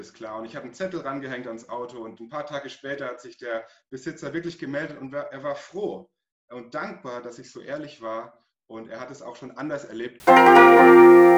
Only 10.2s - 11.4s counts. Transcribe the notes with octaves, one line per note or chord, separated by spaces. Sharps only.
F3 C4 F4 C5
A#4
G4
A#3 A#4
F3 C4 F4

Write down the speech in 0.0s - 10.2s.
das klar. Und ich habe einen Zettel rangehängt ans Auto und ein paar Tage später hat sich der Besitzer wirklich gemeldet und er war froh und dankbar, dass ich so ehrlich war. Und er hat es auch schon anders erlebt